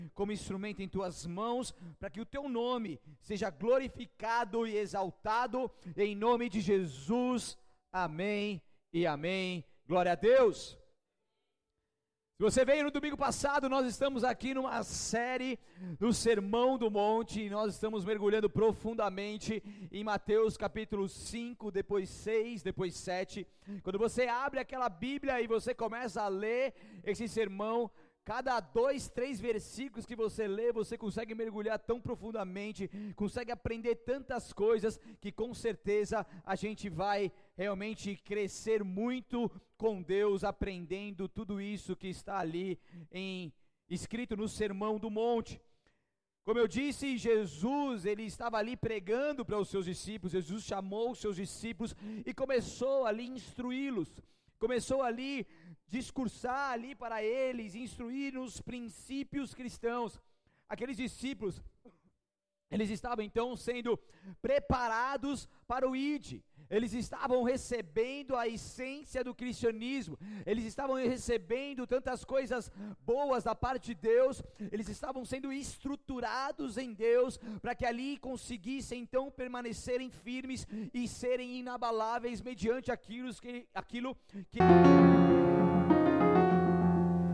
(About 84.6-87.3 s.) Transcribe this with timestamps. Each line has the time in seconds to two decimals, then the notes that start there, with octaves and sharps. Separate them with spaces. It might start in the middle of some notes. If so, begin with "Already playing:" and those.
Already playing: F2 F#4
84.68 F3 F4
84.83 C#3 C#4
84.99 F2
85.14 F2
85.30 F3
85.45 C#3
85.60 F2
85.75 F2
85.90 F3 D#4
86.05 C#3 F4
86.20 F2 G#4
86.35 F3 F#4
86.51 F2
86.66 F3
86.81 F2
86.96 F3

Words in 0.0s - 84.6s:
como instrumento em tuas mãos, para que o teu nome seja glorificado e exaltado em nome de Jesus. Amém e amém. Glória a Deus. Se você veio no domingo passado, nós estamos aqui numa série do Sermão do Monte, e nós estamos mergulhando profundamente em Mateus capítulo 5, depois 6, depois 7. Quando você abre aquela Bíblia e você começa a ler esse sermão, Cada dois, três versículos que você lê, você consegue mergulhar tão profundamente, consegue aprender tantas coisas, que com certeza a gente vai realmente crescer muito com Deus, aprendendo tudo isso que está ali em, escrito no Sermão do Monte. Como eu disse, Jesus, ele estava ali pregando para os seus discípulos, Jesus chamou os seus discípulos e começou ali a instruí-los começou ali discursar ali para eles, instruir os princípios cristãos. Aqueles discípulos, eles estavam então sendo preparados para o ID, eles estavam recebendo a essência do cristianismo, eles estavam recebendo tantas coisas boas da parte de Deus, eles estavam sendo estruturados em Deus, para que ali conseguissem então permanecerem firmes e serem inabaláveis mediante aquilo que, aquilo que